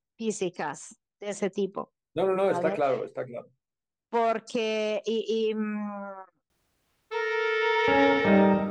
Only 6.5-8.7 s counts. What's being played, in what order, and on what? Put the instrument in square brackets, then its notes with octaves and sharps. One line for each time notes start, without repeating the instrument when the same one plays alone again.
[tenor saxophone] A4 [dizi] A#4
[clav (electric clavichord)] C#4
G3 D#4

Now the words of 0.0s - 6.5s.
físicas de ese tipo. No, no, no, está ¿vale? claro, está claro. Porque, y, y, mm,